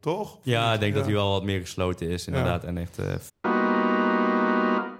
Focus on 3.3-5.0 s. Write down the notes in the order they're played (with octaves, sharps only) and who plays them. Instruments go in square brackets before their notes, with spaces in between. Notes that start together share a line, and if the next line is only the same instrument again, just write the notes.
[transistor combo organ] G3 A#3 B3 D#4 F4 F#4